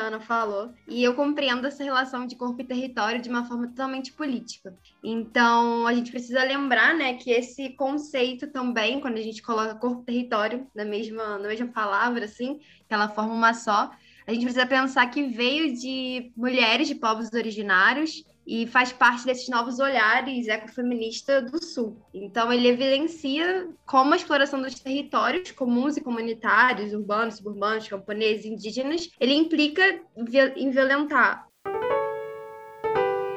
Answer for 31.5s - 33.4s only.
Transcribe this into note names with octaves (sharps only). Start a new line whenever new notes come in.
G4
A4
B4
A4 C#5
A4
G4 B4